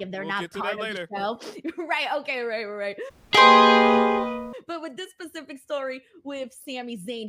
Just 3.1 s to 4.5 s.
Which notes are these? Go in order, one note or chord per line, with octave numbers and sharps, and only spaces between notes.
A#3 G4 G#4 B4 C5 D#5